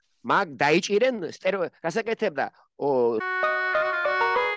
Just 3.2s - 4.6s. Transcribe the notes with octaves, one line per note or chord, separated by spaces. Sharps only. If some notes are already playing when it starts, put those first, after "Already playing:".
Already playing: F#4
D#5 D#6
F4 D#5 D#6
F#4
F4
F#4 D5 D6
A#4 A#5
G#4 B4 B5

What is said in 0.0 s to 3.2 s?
მაგ დაიჭირენ სტერო რასაკეთებდა? ო